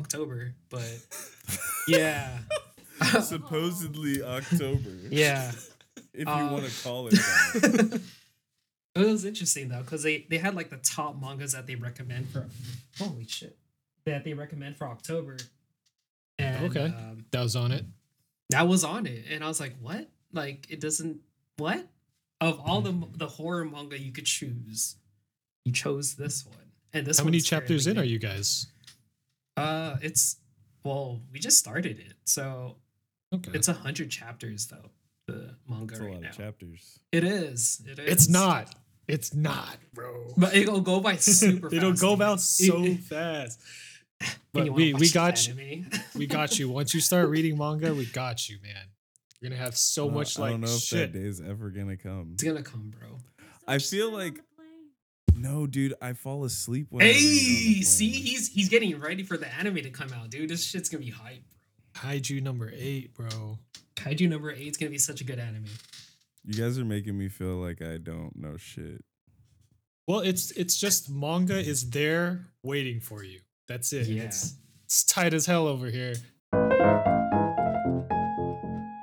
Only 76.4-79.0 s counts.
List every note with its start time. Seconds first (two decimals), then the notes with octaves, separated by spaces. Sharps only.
76.53 A1 B4
76.71 C5
76.79 E3 F5
76.84 G#2 E5
77.06 A1 F5
77.32 G#2 E3 G#5
77.58 F1 F5
77.66 E5
77.74 F5
77.85 F2 C3
78.10 F1 G#5
78.37 F2 C3
78.63 F1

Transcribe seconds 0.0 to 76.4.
October, but yeah, Supposedly October. yeah. If you Uh, want to call it that. it was interesting though because they they had like the top mangas that they recommend for holy shit that they recommend for October. And, Okay. um, That was on it. that was on it, and I was like, what? Like it doesn't what? Of all the the horror manga you could choose, you chose this one. And this How many chapters in are you guys? Uh, it's well, we just started it, so Okay. it's a hundred chapters though. The manga That's a right lot now. of chapters. It is. It is. It's not. It's not, bro. But it'll go by super. fast. It'll go by so fast. But we we got you. We got you. Once you start reading manga, we got you, man. You're gonna have so Uh, much I like don't know if shit. that day is ever gonna come. It's gonna come, bro. I feel like- No, dude, I fall asleep when I read on the Hey, see, he's he's getting ready for the anime to come out, dude. This shit's gonna be hype, bro. Kaiju number eight, bro. Kaiju number eight is gonna be such a good anime. You guys are making me feel like I don't know shit. Well, it's it's just manga is there waiting for you. That's it. Yeah. It's, it's tight as hell over here.